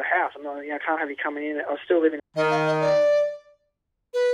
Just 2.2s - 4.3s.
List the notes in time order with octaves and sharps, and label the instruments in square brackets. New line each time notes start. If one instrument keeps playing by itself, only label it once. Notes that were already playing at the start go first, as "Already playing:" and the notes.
[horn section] D#3 [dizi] D#5
[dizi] F5
D#5
D5
B4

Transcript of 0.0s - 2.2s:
the house. I'm not, you know, I can't have you coming in. I was still living